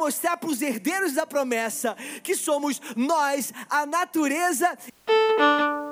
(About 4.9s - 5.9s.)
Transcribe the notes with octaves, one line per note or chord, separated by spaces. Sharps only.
A4
D4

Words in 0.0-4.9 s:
mostrar para os herdeiros da promessa que somos nós a natureza